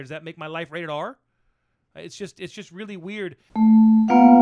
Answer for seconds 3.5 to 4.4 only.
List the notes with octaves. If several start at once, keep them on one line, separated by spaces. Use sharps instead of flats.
A3
A#3 B3 F4 B4 F5 F#5